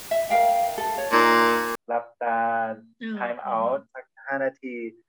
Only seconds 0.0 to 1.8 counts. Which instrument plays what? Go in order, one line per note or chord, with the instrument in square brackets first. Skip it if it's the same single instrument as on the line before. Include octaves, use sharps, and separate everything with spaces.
[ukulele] E5
A#4 F5 G5
A4
C#5
[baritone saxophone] A#2 [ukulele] D#4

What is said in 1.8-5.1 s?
รับตา อืม time out สักห้านาที